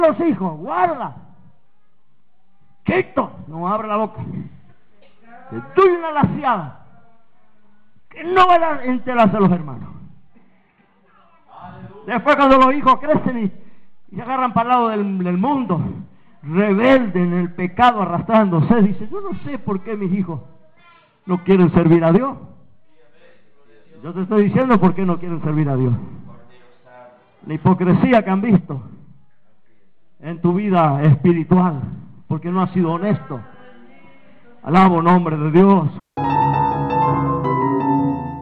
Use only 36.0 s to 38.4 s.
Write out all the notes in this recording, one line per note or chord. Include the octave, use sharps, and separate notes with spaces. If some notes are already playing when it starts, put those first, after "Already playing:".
C#2 G#5
A#5
A5
C#2
A#5
C#2 A5
C#2 G#5
E3 A5
C6
C#2
C6
E3 C6
C3 B5
C#3 A#5
C#3 A5
E2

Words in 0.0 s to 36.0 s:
a los hijos, guarda. Quito, no abra la boca. Te doy una laciada. Que no van a enterarse los hermanos. Después cuando los hijos crecen y y se agarran para el lado del, del mundo, rebelde en el pecado, arrastrándose. Dice, yo no sé por qué mis hijos no quieren servir a Dios. Yo te estoy diciendo por qué no quieren servir a Dios. La hipocresía que han visto en tu vida espiritual, porque no has sido honesto. Alabo nombre de Dios,